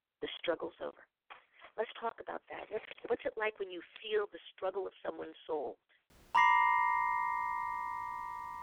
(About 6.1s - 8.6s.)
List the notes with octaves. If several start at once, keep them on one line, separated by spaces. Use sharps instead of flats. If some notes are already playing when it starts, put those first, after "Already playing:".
A#5 B5 D6 A#6 C7